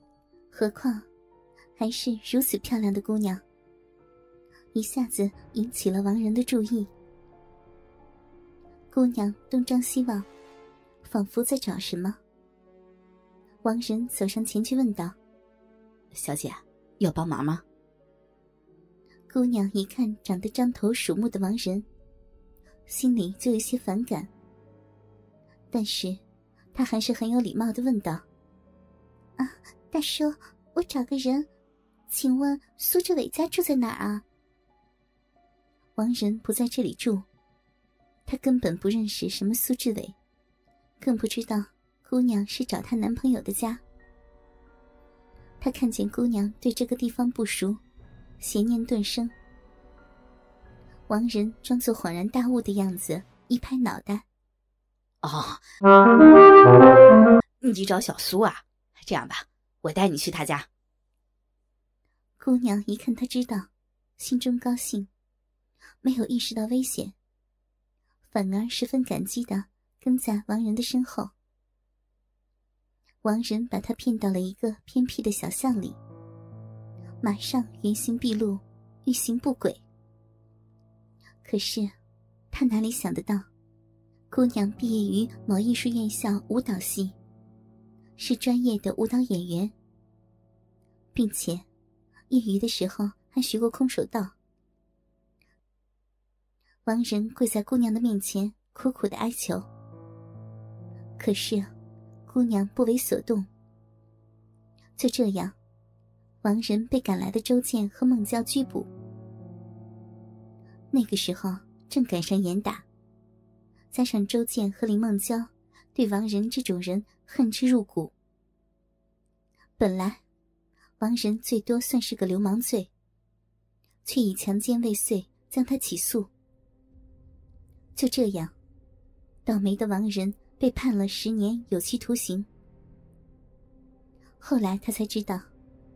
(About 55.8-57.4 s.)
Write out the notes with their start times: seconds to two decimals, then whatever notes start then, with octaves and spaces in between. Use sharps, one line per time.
55.83 G3
56.05 A#3
56.17 D#4
56.33 G4
56.50 G4
56.65 B2
56.79 C4
56.93 C5
57.09 A3
57.24 A#3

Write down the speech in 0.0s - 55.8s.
何况还是如此漂亮的姑娘。一下子引起了王仁的注意。姑娘东张西望，仿佛在找什么。王仁走上前去问道：“小姐，要帮忙吗？”姑娘一看长得獐头鼠目的王仁，心里就有些反感。但是，她还是很有礼貌的问道：“啊，大叔，我找个人，请问苏志伟家住在哪儿啊？”王仁不在这里住，他根本不认识什么苏志伟，更不知道姑娘是找她男朋友的家。他看见姑娘对这个地方不熟，邪念顿生。王仁装作恍然大悟的样子，一拍脑袋：“哦，